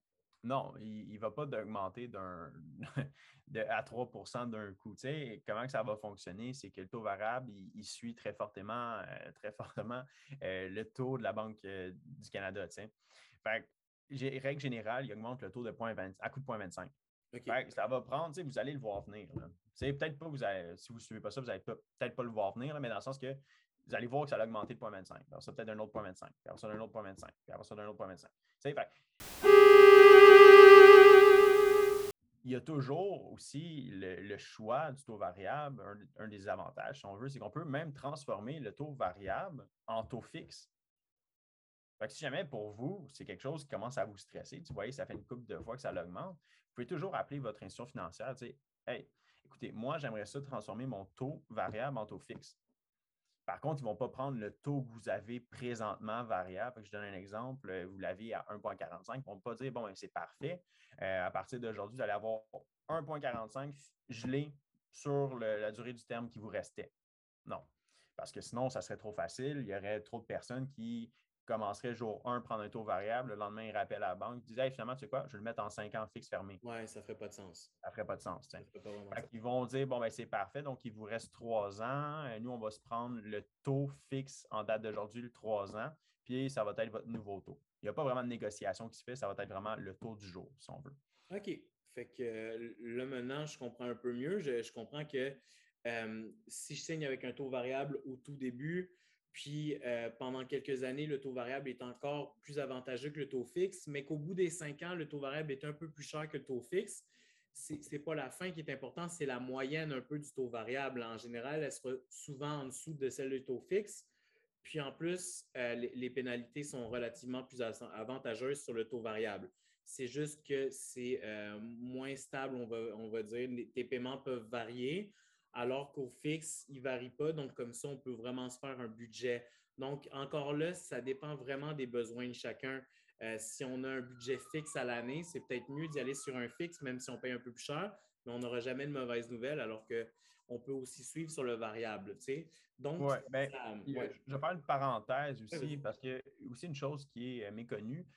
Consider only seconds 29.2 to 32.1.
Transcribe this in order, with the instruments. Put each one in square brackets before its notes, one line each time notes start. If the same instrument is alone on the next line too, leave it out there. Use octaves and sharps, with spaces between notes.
[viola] G4 G#4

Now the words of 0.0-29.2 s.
Non, il ne va pas d'augmenter à 3% d'un coup. comment que ça va fonctionner? C'est que le taux variable, il, suit très fortement, euh, très fortement euh, le taux de la Banque euh, du Canada. Fait règle générale, il augmente le taux de point à coup de 0,25. Ça va prendre, vous allez le voir venir. Peut-être pas, vous si vous ne suivez pas ça, vous n'allez peut-être pas le voir venir, mais dans le sens que vous allez voir que ça va augmenter de 0,25. Alors, ça peut-être un autre 0,25. Puis après ça, un autre 0,25. Puis après ça, un autre 0,25